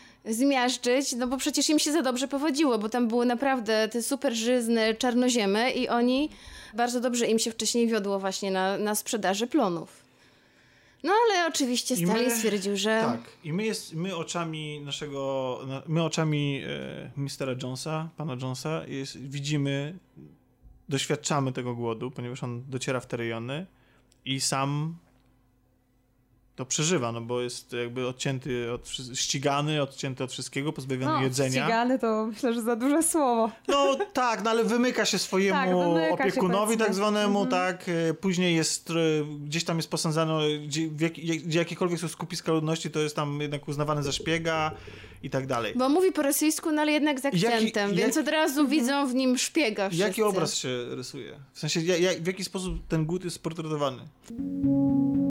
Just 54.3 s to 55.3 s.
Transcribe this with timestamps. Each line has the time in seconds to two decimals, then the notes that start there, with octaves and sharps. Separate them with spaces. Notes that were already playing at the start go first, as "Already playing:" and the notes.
Already playing: A#3
54.38 F#3 C#4
54.63 C#3 C#4
54.88 A#3 B3
55.14 F#3 C#4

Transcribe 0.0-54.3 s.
zmiażdżyć, no bo przecież im się za dobrze powodziło, bo tam były naprawdę te super żyzne czarnoziemy i oni, bardzo dobrze im się wcześniej wiodło właśnie na, na sprzedaży plonów. No ale oczywiście Stalin my- stwierdził, że... Tak. I my, jest, my oczami naszego, na- my oczami e, Mistera Jonesa, pana Jonesa, jest, widzimy, doświadczamy tego głodu, ponieważ on dociera w te rejony i sam to przeżywa, no bo jest jakby odcięty, od, ścigany, odcięty od wszystkiego, pozbawiony No, jedzenia. ścigany to myślę, że za duże słowo. No tak, no ale wymyka się swojemu Tak, wymyka się, opiekunowi powiedzmy. tak zwanemu, Mhm. tak. e, Później jest, e, gdzieś tam jest posądzano, gdzie, jak, jak- gdzie jakiekolwiek są skupiska ludności, to jest tam jednak uznawany za szpiega i tak dalej. Bo mówi po rosyjsku, no ale jednak z Jaki- akcentem, jak- więc od razu widzą w nim szpiega wszyscy. Jaki obraz się rysuje? W sensie, ja, ja, w jaki sposób ten głód jest sportretowany?